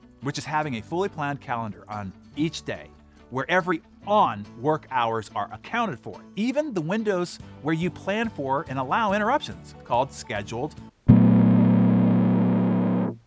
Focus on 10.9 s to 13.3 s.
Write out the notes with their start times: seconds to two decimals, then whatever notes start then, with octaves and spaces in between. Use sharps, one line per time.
11.09 A#2 F#3 A3 B3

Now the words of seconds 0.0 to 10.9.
which is having a fully planned calendar on each day, where every on work hours are accounted for, even the windows where you plan for and allow interruptions, called scheduled